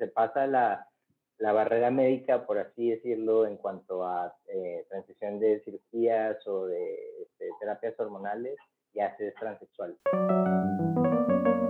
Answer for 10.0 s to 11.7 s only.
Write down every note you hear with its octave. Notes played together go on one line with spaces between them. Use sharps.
C#5
F#3 D5
F#3 E5
F#2 F#5
G2
E3
B3
C#5
A#3 D5
F#2 C#5
A#3 C#5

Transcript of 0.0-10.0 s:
se pasa la, la barrera médica, por así decirlo, en cuanto a eh, transición de cirugías o de este, terapias hormonales, ya se es transexual,